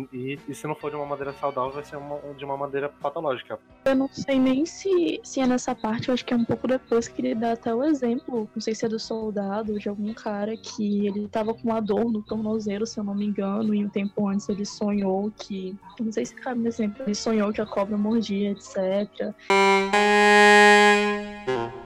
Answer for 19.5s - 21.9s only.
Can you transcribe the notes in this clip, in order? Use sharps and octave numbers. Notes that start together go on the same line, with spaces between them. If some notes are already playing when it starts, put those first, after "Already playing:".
Already playing: G3
G#3
C3
A#2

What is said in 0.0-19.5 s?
E, e se não for de uma maneira saudável, vai ser uma, de uma maneira patológica. Eu não sei nem se, se é nessa parte, eu acho que é um pouco depois que ele dá até o exemplo. Não sei se é do soldado de algum cara que ele tava com uma dor no tornozelo, se eu não me engano, e um tempo antes ele sonhou que. Não sei se cabe no exemplo. Ele sonhou que a cobra mordia, etc.